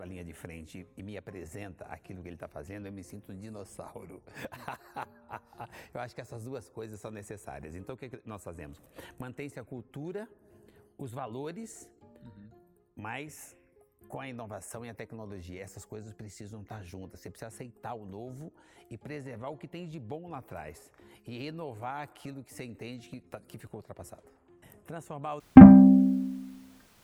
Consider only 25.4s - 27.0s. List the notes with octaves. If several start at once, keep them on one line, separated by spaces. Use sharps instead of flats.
G3 C4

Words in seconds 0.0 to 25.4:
a linha de frente e, e me apresenta aquilo que ele está fazendo fazendo, eu me sinto um dinossauro. eu acho que essas duas coisas são necessárias. Então, o que nós fazemos? Mantém-se a cultura, os valores, uhum. mas com a inovação e a tecnologia. Essas coisas precisam estar juntas. Você precisa aceitar o novo e preservar o que tem de bom lá atrás. E renovar aquilo que você entende que, tá, que ficou ultrapassado. Transformar o